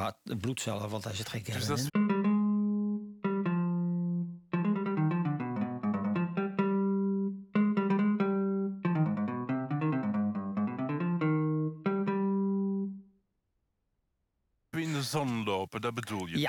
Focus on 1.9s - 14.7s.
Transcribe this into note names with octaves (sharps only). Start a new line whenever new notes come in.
G#3
G3
G#3
G3
F3
F3
G#3
G3
G3
D#3
F3
D3
B2
G#2
B2
G#2
G2
G#2
F3
G3
G3
G#3
G3
G3
G#3
G3
F3
D#3
G#2
G#2
B2
C3
D3
D#3
C3
G#2
G#2
G2
G#2
B2
C3
D3
F3
D#3
G3
G3